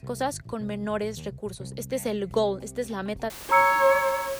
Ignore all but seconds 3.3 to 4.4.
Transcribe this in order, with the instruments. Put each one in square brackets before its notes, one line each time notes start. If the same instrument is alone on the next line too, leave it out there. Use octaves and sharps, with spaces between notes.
[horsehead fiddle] C#5 [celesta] A#5 E6 C#7